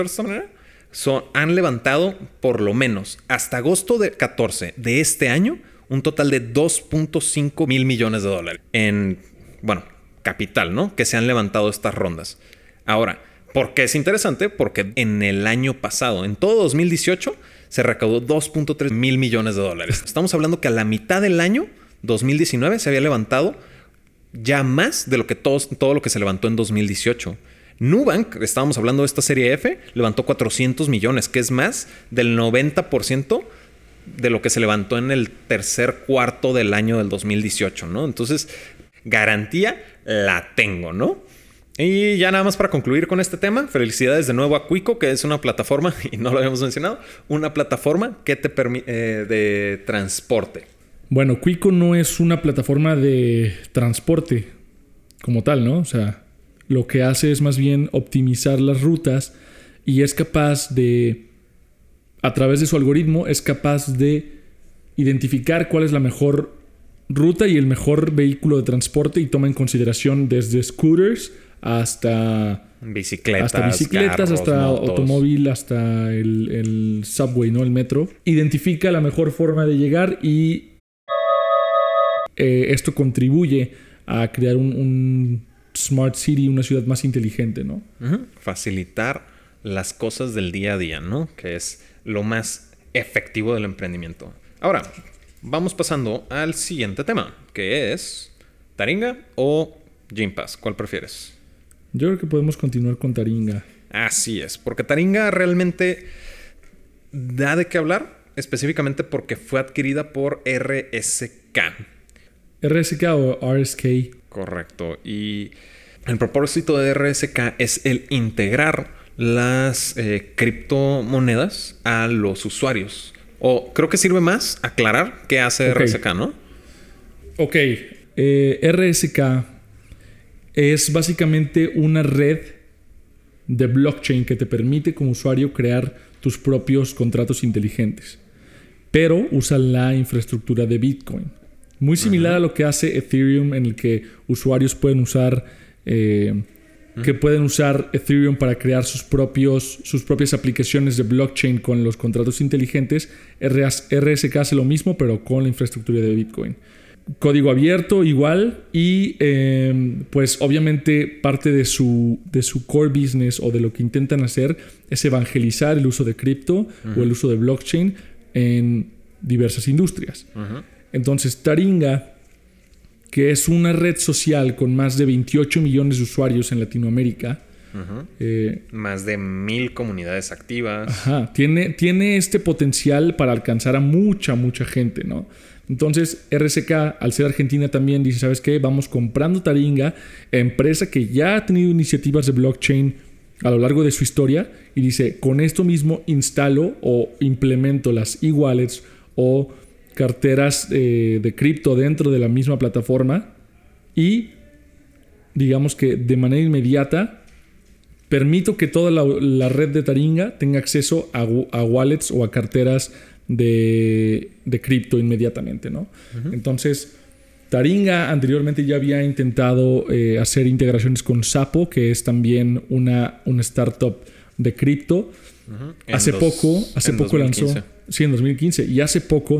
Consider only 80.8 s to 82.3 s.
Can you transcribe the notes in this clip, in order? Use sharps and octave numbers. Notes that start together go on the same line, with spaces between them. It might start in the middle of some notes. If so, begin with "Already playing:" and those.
C#5 D5 E5 C#6 D#6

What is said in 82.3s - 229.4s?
eh, esto contribuye a crear un, smart city, una ciudad más inteligente, ¿no? Facilitar las cosas del día a día, ¿no? Que es lo más efectivo del emprendimiento. Ahora, vamos pasando al siguiente tema, que es Taringa o Gympass. ¿Cuál prefieres? Yo creo que podemos continuar con Taringa. Así es, porque Taringa realmente da de qué hablar, específicamente porque fue adquirida por RSK. RSK o RSK. Correcto. Y el propósito de RSK es el integrar las eh, criptomonedas a los usuarios. O creo que sirve más aclarar qué hace RSK, ¿no? Ok. Eh, RSK es básicamente una red de blockchain que te permite como usuario crear tus propios contratos inteligentes, pero usa la infraestructura de Bitcoin. Muy similar a lo que hace Ethereum, en el que usuarios pueden usar, eh, que pueden usar Ethereum para crear sus, propios, sus propias aplicaciones de blockchain con los contratos inteligentes. RSK hace lo mismo, pero con la infraestructura de Bitcoin código abierto igual y em, pues obviamente parte de su, de su core business o de lo que intentan hacer es evangelizar el uso de cripto o el uso de blockchain en diversas industrias. Entonces, Taringa, que es una red social con más de 28 millones de usuarios en Latinoamérica, eh, más de mil comunidades activas. Ajá, tiene, tiene este potencial para alcanzar a mucha, mucha gente, ¿no? Entonces, RSK, al ser argentina también, dice, ¿sabes qué? Vamos comprando Taringa, empresa que ya ha tenido iniciativas de blockchain a lo largo de su historia, y dice, con esto mismo instalo o implemento las e-wallets o carteras eh, de cripto dentro de la misma plataforma y digamos que de manera inmediata permito que toda la, red de Taringa tenga acceso a, wallets o a carteras de, cripto inmediatamente, ¿no? Entonces, Taringa anteriormente ya había intentado eh, hacer integraciones con Sapo, que es también una, una startup de cripto. Hace poco, hace poco lanzó, sí, en 2015, y hace poco,